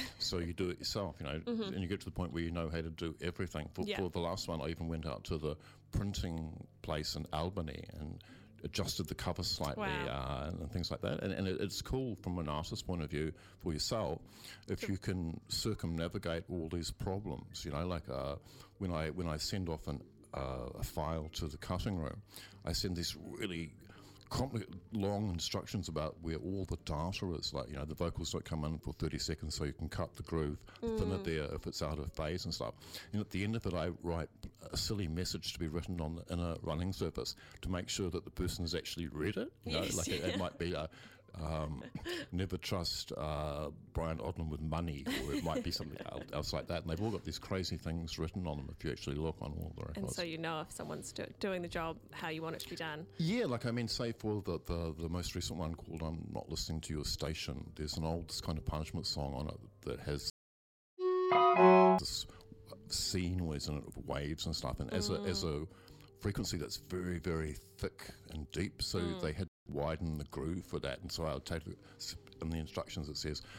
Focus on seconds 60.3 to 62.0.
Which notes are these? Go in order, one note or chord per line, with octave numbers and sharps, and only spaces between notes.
F#4
F5 B5 D#6
F#3 E5 G#5 C6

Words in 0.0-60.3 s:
so you do it yourself, you know, and you get to the point where you know how to do everything. For, Mm-hmm. Yeah. for the last one, I even went out to the printing place in Albany and adjusted the cover slightly Wow. uh, and things like that. And, and it, it's cool from an artist's point of view for yourself if you can circumnavigate all these problems. You know, like uh, when I when I send off an, uh, a file to the cutting room, I send this really long instructions about where all the data is. Like, you know, the vocals don't come in for 30 seconds, so you can cut the groove, thin it mm. there if it's out of phase and stuff. And at the end of it, I write a silly message to be written on the, in a running surface to make sure that the person has actually read it. You know, Yes. like it, it might be a, um, never trust uh, Brian Odlin with money, or it might be something else like that. And they've all got these crazy things written on them if you actually look on all the records. and so you know if someone's do- doing the job how you want it to be done. Yeah, like I mean, say for the, the the most recent one called "I'm Not Listening to Your Station," there's an old kind of punishment song on it that has